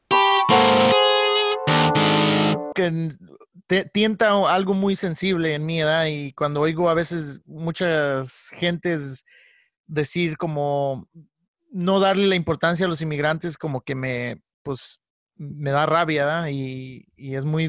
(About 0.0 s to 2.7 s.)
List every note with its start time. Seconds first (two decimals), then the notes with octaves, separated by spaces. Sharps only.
0.11 G4 A5 B5 C#6
0.50 G#2 A#3 A4 C5 F#5
0.92 G#4
1.68 D#2 D4
1.95 D#3 G#3